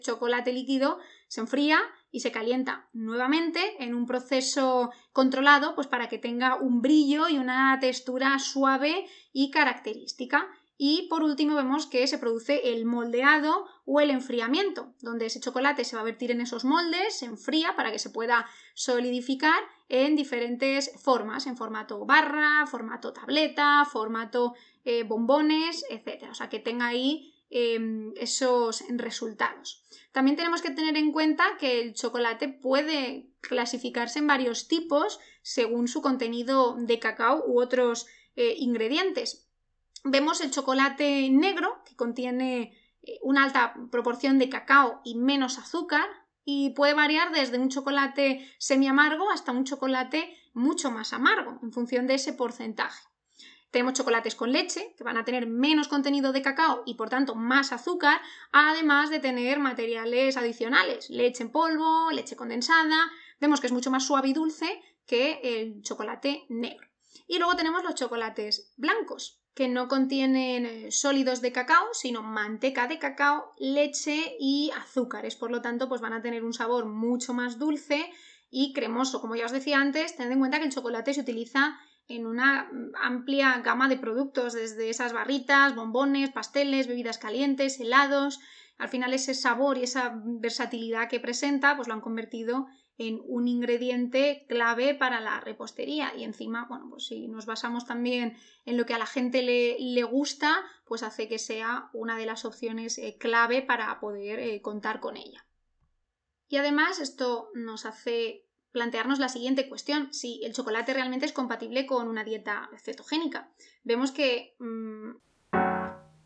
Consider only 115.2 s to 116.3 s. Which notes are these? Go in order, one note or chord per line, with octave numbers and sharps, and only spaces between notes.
F#2 D#3 A3 C#4 F#4